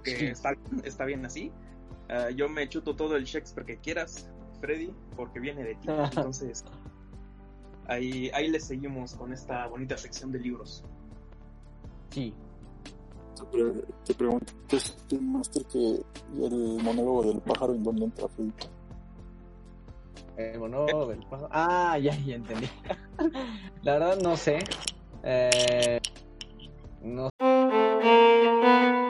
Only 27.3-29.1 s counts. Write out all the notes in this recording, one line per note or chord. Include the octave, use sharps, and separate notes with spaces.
C4
A3
A#3
B3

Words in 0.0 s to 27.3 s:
que Sí. está, está bien así. Ah, yo me chuto todo el Shakespeare que quieras, Freddy, porque viene de ti. Entonces, ahí, ahí le seguimos con esta bonita sección de libros. Sí. Te, pre- te pregunto, ¿qué es el máster que el monólogo del pájaro en dónde entra Freddy? El monólogo del pájaro. Ah, ya, ya entendí. La verdad no sé. Eh, no